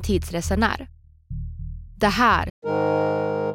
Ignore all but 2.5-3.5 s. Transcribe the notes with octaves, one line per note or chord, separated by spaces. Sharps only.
G#2 D#3 G#3 A#4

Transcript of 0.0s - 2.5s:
tidsresenär. Det här